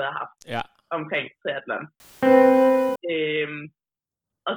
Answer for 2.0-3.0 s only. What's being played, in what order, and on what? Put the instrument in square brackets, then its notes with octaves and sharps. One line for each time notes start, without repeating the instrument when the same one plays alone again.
[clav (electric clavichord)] C4 [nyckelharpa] B4